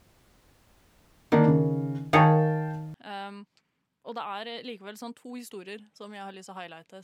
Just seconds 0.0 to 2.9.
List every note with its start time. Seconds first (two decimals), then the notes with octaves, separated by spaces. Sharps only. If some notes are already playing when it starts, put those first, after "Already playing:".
1.32 D3 D#3 A#3 D4
1.48 C#3
2.13 D#3 G#4 C#5 F5 G5 A5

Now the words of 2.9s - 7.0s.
Um, og det er eh, likevel sånn to historier som jeg har lyst til å highlighte,